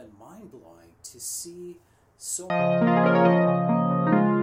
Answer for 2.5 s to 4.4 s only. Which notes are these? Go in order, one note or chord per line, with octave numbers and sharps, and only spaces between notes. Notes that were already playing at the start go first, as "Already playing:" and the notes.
Already playing: F3 D#5
C#3
A#3
F4
G#4
C#4 A#4
C#5
F3 D#5
C#3
A#3
C#3
D#4
G#3 F4